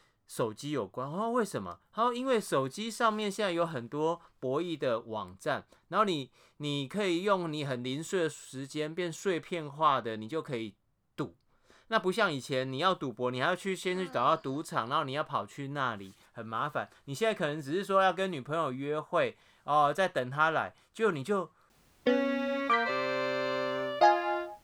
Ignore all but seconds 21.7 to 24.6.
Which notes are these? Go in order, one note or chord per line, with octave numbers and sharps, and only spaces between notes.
B3 C#4
A#3 D6 G6 B6
C3 C5 D5
F4 D#5 F5 G#5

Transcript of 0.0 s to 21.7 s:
手机有关哦？为什么？他说，因为手机上面现在有很多博弈的网站，然后你你可以用你很零碎的时间变碎片化的，你就可以赌。那不像以前，你要赌博，你还要去先去找到赌场，然后你要跑去那里，很麻烦。你现在可能只是说要跟女朋友约会哦，在等她来，就你就